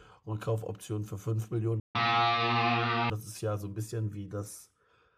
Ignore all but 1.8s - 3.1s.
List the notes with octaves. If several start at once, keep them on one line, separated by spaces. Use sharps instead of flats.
A#2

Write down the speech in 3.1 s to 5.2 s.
Das ist ja so ein bisschen wie das,